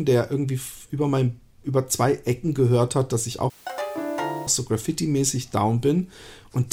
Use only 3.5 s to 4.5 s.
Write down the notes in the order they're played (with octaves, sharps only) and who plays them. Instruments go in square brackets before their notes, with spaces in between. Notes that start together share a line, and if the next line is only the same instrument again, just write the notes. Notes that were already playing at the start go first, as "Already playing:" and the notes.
[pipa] C4 F#5
G4 G#4 D5
[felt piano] D4 E4
[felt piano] D3 E4 [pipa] F3 G3 A#4